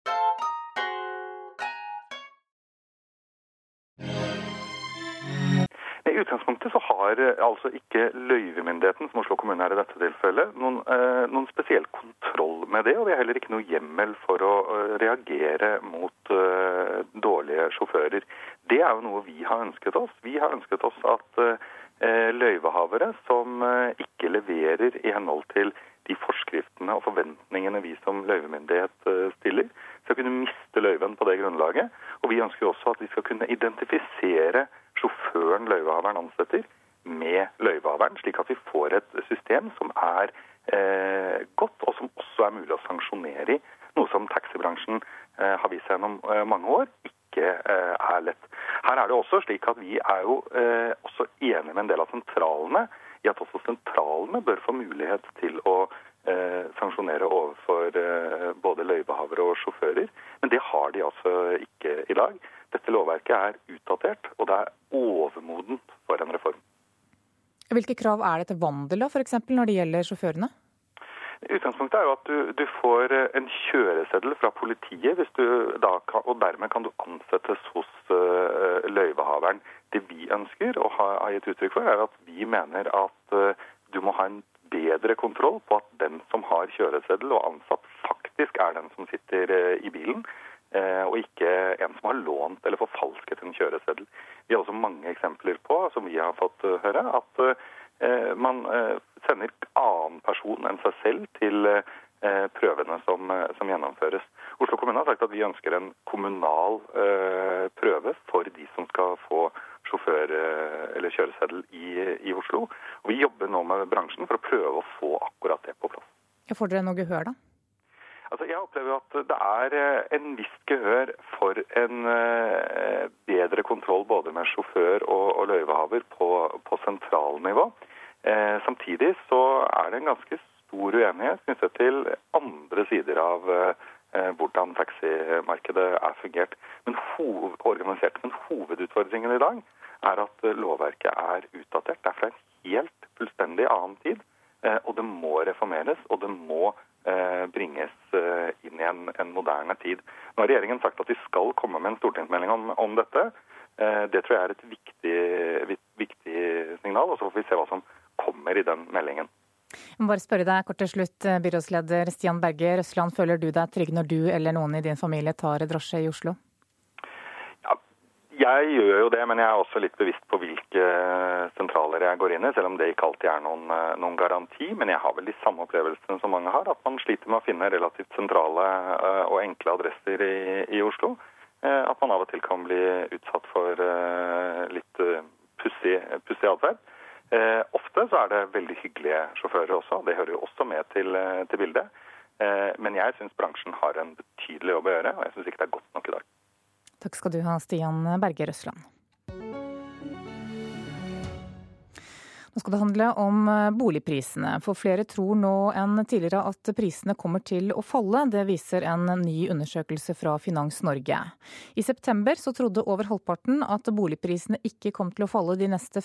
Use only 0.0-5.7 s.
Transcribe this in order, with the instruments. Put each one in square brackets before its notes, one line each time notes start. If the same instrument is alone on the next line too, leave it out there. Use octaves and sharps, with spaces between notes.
[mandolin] A4 C5 F5 A5
A#5 D#6
F#4 G#4 C5
G#5 A#5 F#6
C#5
[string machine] F2 C3 G#3 C4 D#4 G6
C6
E4 A6
C#3 F#3 A#6